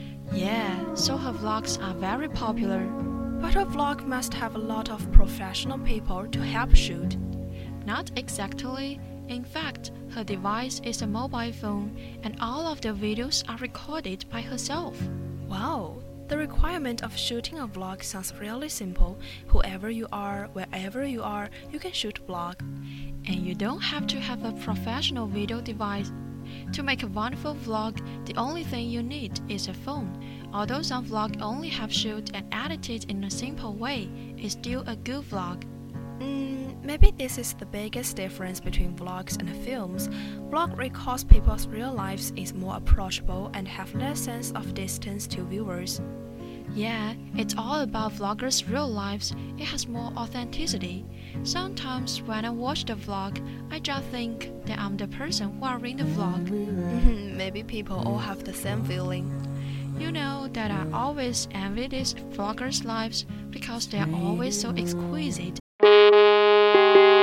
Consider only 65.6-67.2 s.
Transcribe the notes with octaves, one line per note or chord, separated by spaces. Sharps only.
G#3 G#4
G#3
G4
G4